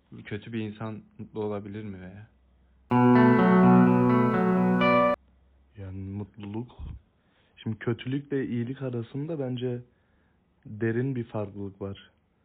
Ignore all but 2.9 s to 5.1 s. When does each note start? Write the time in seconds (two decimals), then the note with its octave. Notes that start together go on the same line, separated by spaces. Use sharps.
2.91 B2
3.15 A3
3.39 F#3
3.63 B2
3.87 B2
4.10 A3
4.34 F#3
4.57 B2
4.81 B3 D5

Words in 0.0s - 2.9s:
Kötü bir insan mutlu olabilir mi veya?